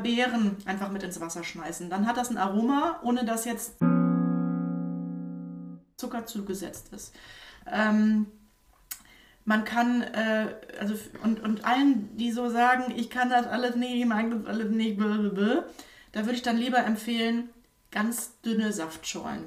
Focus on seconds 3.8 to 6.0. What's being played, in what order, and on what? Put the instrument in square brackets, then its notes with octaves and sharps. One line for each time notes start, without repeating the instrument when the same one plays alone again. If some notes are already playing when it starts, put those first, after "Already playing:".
[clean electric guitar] F3 B3 C#4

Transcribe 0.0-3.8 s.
Beeren einfach mit ins Wasser schmeißen. Dann hat das ein Aroma, ohne dass jetzt